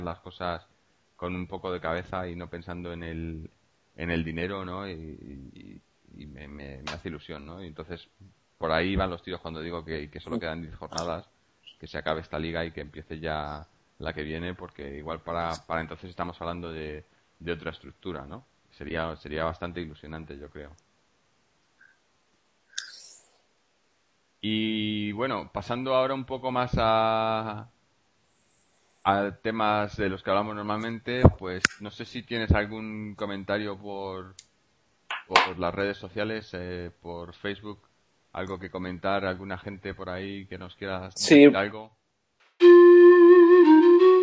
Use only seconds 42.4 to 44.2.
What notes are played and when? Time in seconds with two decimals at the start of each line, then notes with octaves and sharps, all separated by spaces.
42.61 F4
43.64 D#4
43.82 F4
43.99 F#4